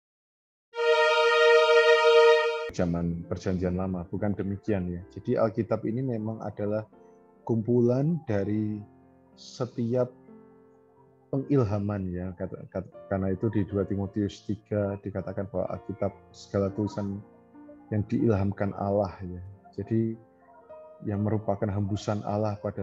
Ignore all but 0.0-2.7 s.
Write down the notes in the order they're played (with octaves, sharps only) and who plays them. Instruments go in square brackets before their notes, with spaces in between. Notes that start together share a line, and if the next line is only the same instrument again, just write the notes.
[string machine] A#4 D#5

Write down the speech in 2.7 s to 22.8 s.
zaman perjanjian lama. Bukan demikian ya. Jadi Alkitab ini memang adalah kumpulan dari setiap pengilhaman ya karena itu di 2 Timotius 3 dikatakan bahwa Alkitab segala tulisan yang diilhamkan Allah ya. Jadi yang merupakan hembusan Allah pada